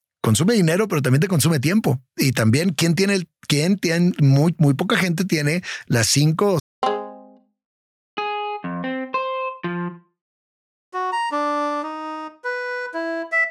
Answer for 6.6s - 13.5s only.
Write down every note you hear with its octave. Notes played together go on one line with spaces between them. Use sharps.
G#3 C4
G#4
F2
C4
C5
F3
F#4
A#5
D4
D#4
B4
E4
E5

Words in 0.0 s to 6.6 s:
consume dinero, pero también te consume tiempo. Y también, ¿quién tiene el quién tiene muy, muy poca gente tiene las cinco o